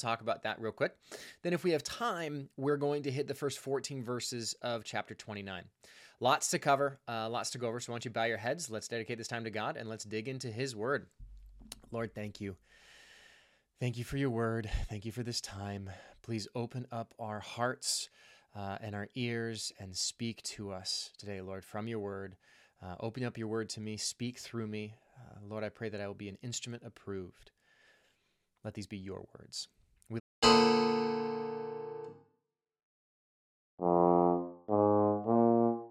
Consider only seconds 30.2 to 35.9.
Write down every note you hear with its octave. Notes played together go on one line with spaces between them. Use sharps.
A#2 D3 C5 D#5 B5
F2
G#2
A#2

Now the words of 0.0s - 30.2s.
talk about that real quick. Then, if we have time, we're going to hit the first 14 verses of chapter 29. Lots to cover, uh, lots to go over. So, why don't you bow your heads? Let's dedicate this time to God and let's dig into His Word. Lord, thank you. Thank you for your word. Thank you for this time. Please open up our hearts uh, and our ears and speak to us today, Lord, from your word. Uh, open up your word to me. Speak through me. Uh, Lord, I pray that I will be an instrument approved let these be your words. We